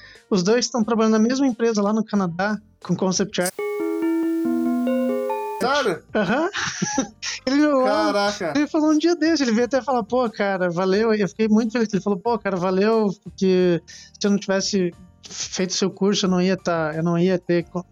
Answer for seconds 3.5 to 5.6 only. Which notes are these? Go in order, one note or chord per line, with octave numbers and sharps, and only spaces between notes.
G#4
E4
E4
E4
B3
B3
C5
G#4
A5